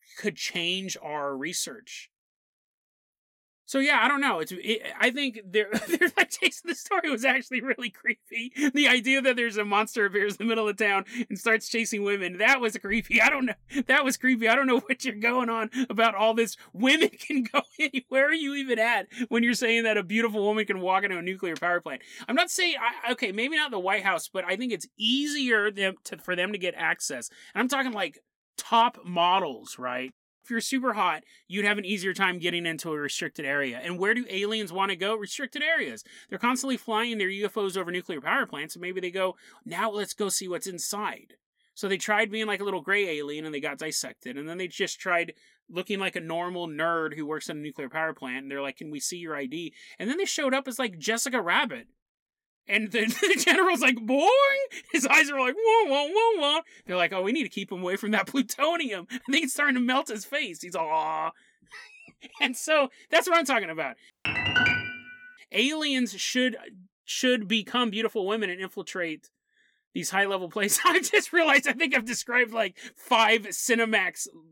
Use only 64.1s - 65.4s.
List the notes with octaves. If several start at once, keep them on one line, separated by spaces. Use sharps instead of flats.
E7
B6
F7
F#6
D7